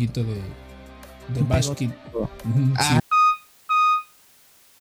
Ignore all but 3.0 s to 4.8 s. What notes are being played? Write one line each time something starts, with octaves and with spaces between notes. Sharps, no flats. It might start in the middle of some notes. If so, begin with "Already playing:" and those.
D#6
D#6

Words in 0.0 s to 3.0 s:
poquito de, de. Kid. Ujú,